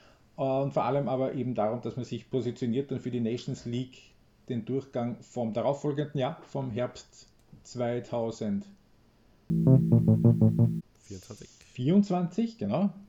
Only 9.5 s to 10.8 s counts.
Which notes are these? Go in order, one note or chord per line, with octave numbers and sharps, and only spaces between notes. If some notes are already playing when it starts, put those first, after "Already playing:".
Already playing: E3 A3 E4 G4
C3
A#2
A2
A#2
A2
A#2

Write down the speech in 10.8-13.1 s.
24, genau,